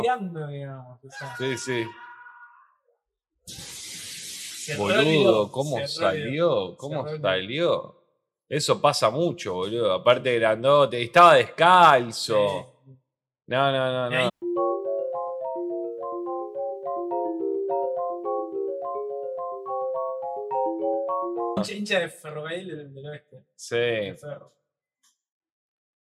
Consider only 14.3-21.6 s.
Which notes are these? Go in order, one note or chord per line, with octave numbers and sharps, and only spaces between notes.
F4
A#4 C#5 G5 C#6
G4
C#5 E5
C5
F5 G#5 C6
C5
E5 A#5
F4
A#4 E5
A#4
C#5 F5 C6
F4
C5 G5 C6
G#4
C#5 G5
G4
C#5 F5 C6
F4
G#4 C5 F5 A#5
E4
G4 A#4
G4
C#5 F5 A#5
C5
F5 C6
F4
G#4 C5 G5 C#6
E4
G4 A#4
C#5
F5 C6
G#4
C#5 F5
C5
F5 C6
G4
C5 G5 C#6
C5
E5 A#5 C#6
C5
F5 G#5
G#4
C5 G5 A#5
E4
G#4 C#5 G5
C#5
F5 A#5 C#6
F4
A#4 F5 G#5 C6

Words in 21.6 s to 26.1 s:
hincha, hincha de ferrocarril del, oeste. Sí, de